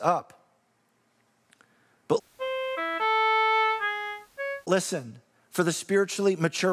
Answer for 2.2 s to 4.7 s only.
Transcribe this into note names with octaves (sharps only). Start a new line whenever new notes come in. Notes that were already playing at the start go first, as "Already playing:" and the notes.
C5
E4
A4
G#4
C#5